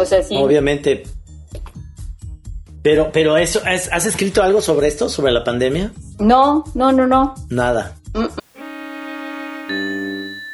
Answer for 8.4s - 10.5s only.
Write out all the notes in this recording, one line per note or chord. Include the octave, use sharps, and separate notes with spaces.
C#4 D#4
G2 A6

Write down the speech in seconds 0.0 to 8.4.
sea, sí. Obviamente. Pero, pero eso, ¿has, has escrito algo sobre esto, sobre la pandemia? No, no, no, no. Nada. Mm,